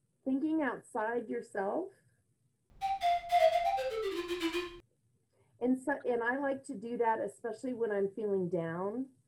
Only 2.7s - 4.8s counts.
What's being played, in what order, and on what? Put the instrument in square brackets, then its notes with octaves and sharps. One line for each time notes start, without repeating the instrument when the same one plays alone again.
[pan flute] G5
F5
F5
E5
F5
G5
C5
A4
G4
E4
F4
F4
E4
F4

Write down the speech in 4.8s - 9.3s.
And so, and I like to do that, especially when I'm feeling down,